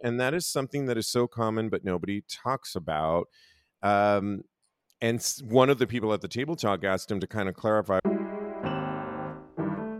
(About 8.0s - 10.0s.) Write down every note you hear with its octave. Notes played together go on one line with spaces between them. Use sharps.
G3 G#3 E4 F#4
G#1 D#2 C4 G5 E7 F#7
G2 D#3 E3
A3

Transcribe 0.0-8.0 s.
And that is something that is so common, but nobody talks about. Um, and one of the people at the table talk asked him to kind of clarify,